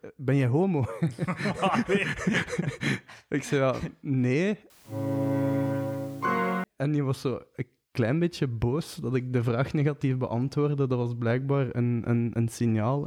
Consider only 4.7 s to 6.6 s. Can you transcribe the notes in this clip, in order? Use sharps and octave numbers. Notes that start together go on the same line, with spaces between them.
A2 C#3 A3
F#3 A#3 A#4 C5 C6 C#6 F#6